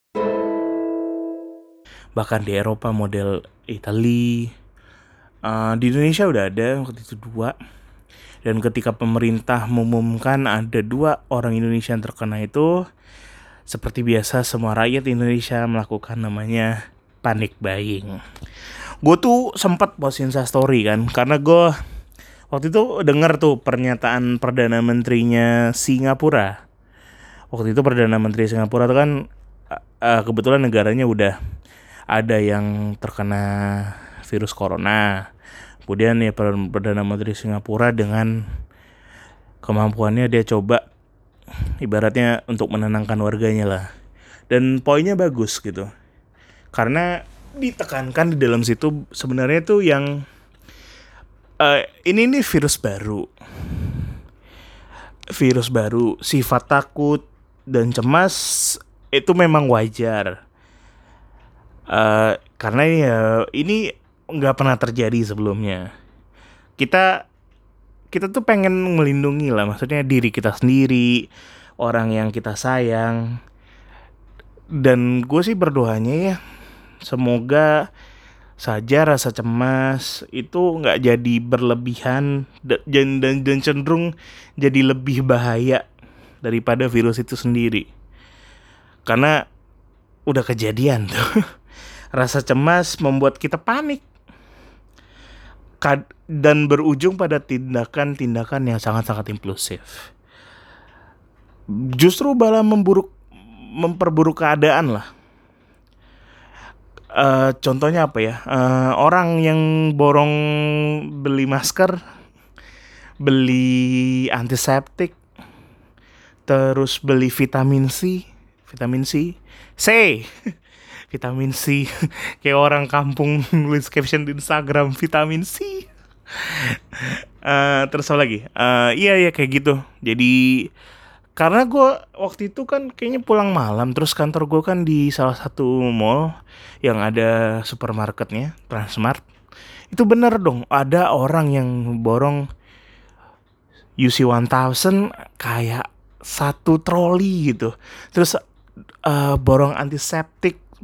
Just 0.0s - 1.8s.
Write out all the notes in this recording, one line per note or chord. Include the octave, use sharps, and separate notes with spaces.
E4 A4 B4 C5 D#5 E5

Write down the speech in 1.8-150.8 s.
Bahkan di Eropa model Italia. Uh, di Indonesia udah ada waktu itu dua dan ketika pemerintah mengumumkan ada dua orang Indonesia yang terkena itu, seperti biasa semua rakyat Indonesia melakukan namanya panic buying. Gue tuh sempat post insta story kan, karena gue waktu itu dengar tuh pernyataan perdana menterinya Singapura. Waktu itu perdana menteri Singapura tuh kan uh, kebetulan negaranya udah ada yang terkena virus corona Kemudian ya Perdana Menteri Singapura dengan kemampuannya dia coba ibaratnya untuk menenangkan warganya lah. Dan poinnya bagus gitu. Karena ditekankan di dalam situ sebenarnya tuh yang uh, ini nih virus baru. Virus baru, sifat takut dan cemas itu memang wajar. Uh, karena ya ini nggak pernah terjadi sebelumnya. Kita kita tuh pengen melindungi lah, maksudnya diri kita sendiri, orang yang kita sayang. Dan gue sih berdoanya ya, semoga saja rasa cemas itu nggak jadi berlebihan dan, dan dan cenderung jadi lebih bahaya daripada virus itu sendiri. Karena udah kejadian tuh. Rasa cemas membuat kita panik dan berujung pada tindakan-tindakan yang sangat-sangat impulsif. Justru malah memburuk memperburuk keadaan lah. Uh, contohnya apa ya? Uh, orang yang borong beli masker, beli antiseptik, terus beli vitamin C, vitamin C, C, vitamin C, kayak orang kampung nulis caption di Instagram vitamin C. uh, terus apa lagi? Uh, iya iya kayak gitu. Jadi karena gue waktu itu kan kayaknya pulang malam terus kantor gue kan di salah satu mall yang ada supermarketnya Transmart itu bener dong ada orang yang borong UC 1000 kayak satu troli gitu terus uh, borong antiseptik